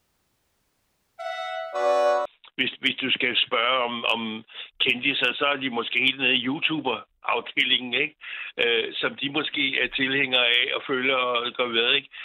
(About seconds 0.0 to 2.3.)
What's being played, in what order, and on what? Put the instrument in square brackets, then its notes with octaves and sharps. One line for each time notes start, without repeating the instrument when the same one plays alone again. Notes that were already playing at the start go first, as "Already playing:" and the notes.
[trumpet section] E5 F#5
[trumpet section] C#4 B4 [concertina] F#4 F#5 E6 [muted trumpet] D5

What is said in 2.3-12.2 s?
hvis, hvis du skal spørge om, om kendiser, så er de måske helt nede i YouTuber-afdelingen, ikke? Øh, som de måske er tilhængere af og følger og går ved, ikke?